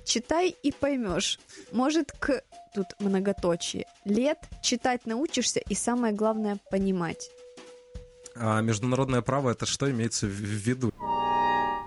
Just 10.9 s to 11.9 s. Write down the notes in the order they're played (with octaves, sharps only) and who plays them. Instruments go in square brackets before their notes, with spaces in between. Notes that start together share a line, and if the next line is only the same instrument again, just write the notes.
[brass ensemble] B1 G#3 G4 D5 G#5 A#5